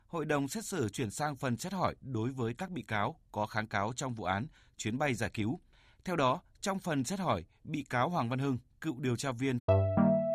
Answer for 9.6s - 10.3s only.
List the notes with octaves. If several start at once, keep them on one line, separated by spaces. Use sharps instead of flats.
G2 E5
D#3 G3 A#3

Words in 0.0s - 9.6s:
hội đồng xét xử chuyển sang phần xét hỏi đối với các bị cáo có kháng cáo trong vụ án chuyến bay giải cứu. Theo đó, trong phần xét hỏi, bị cáo Hoàng Văn Hưng, cựu điều tra viên